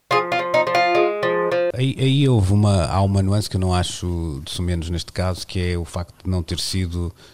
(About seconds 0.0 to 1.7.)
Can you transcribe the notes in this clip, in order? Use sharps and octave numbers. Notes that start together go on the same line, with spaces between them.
F3 F4 G#4
F4
F3
D#4
F3
F4
G#3
F3
F3